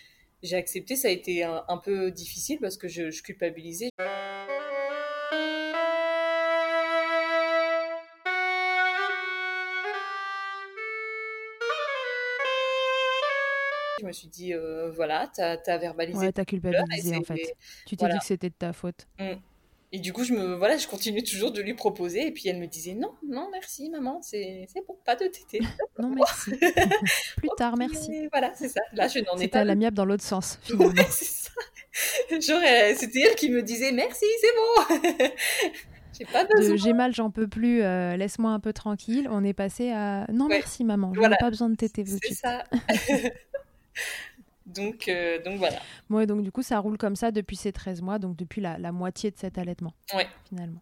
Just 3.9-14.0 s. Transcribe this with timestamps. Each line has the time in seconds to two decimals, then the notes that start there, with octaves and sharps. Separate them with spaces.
3.99 F#3
4.06 G3
4.48 C#4
4.59 D4
4.70 C#4
4.89 D4
5.32 D#4
5.74 E4
8.26 F#4
8.98 G4
9.09 F#4
9.84 G#4
9.93 G4
10.77 A4
11.61 A#4
11.71 D#5
11.79 D5
11.87 C#5
11.95 C5
12.03 B4
12.39 C#5
12.45 C5
13.22 D5
13.29 C#5
13.71 D5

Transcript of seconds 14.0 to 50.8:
Je me suis dit, euh, voilà, t'as as verbalisé. Ouais, t'as culpabilisé en fait. Tu t'es dit que c'était de ta faute. Mm. Et du coup, je me, voilà, je continue toujours de lui proposer. Et puis elle me disait, non, non, merci, maman, c'est bon, pas de tété. non, merci. Plus tard, merci. Voilà, c'est ça. Là, je n'en ai pas. C'était à l'amiable dans l'autre sens, finalement. Ouais, c'est ça. C'était elle qui me disait, merci, c'est bon. J'ai mal, j'en peux plus, euh, laisse-moi un peu tranquille. On est passé à non merci maman, je n'ai pas besoin de téter C'est ça. Donc, euh, donc voilà. Ouais, donc du coup ça roule comme ça depuis ces 13 mois, donc depuis la, moitié de cet allaitement. Ouais. Finalement.